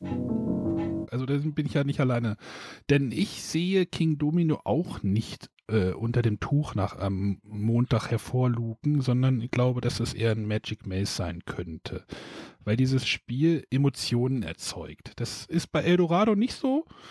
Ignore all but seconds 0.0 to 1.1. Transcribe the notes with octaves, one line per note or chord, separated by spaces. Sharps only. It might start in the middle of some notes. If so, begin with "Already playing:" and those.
Already playing: F#1
B2
A3
F#1
A2
A2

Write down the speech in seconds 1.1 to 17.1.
Also da bin ich ja nicht alleine. Denn ich sehe King Domino auch nicht äh, unter dem Tuch nach am Montag hervorlugen, sondern ich glaube, dass es eher ein Magic Maze sein könnte. Weil dieses Spiel Emotionen erzeugt. Das ist bei Eldorado nicht so.